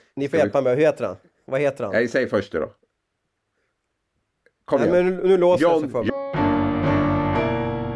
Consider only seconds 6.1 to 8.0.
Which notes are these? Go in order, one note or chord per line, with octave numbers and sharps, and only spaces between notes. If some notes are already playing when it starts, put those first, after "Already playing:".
Already playing: C#4
G1 F#2 D3 A#3 D4
G1 F#2 D3 A#3 D4
B2 A#3 E4 A#4 D5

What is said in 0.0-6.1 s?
Ni får hjälpa mig, hur heter han? Vad heter han? Nej, säg först det då. Kom Nej, igen. Men nu, nu låser John, sig för mig.